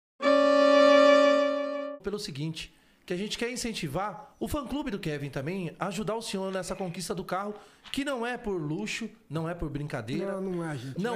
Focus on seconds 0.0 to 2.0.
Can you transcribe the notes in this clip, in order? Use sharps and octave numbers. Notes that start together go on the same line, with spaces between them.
C#4 D5